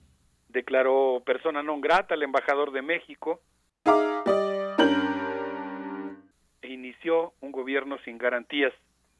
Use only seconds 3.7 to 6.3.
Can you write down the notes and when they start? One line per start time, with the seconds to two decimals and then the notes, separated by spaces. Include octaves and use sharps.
3.86 D#4 G#4 E5 F5 A#5 D6
4.26 G3 D5 D#5
4.78 G2 C#4 D4 A#4 G6 F#7